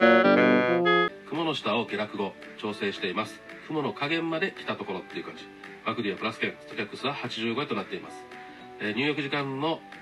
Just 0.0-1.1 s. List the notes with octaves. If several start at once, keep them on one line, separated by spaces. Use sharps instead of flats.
A#2 F#3
G1 G3
B2
F3
G#4